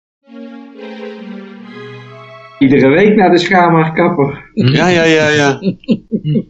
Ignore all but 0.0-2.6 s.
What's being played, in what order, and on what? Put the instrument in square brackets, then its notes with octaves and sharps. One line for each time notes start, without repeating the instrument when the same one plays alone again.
[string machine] A#3 C#4
A3 G#4 B4 C5 G5 A#5
G3 A#3
B2 G#4 C6 D#6 G#6 B6
E5 C#6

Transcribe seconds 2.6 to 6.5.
iedere week naar de schaamhaarkapper. Ja, ja, ja, ja.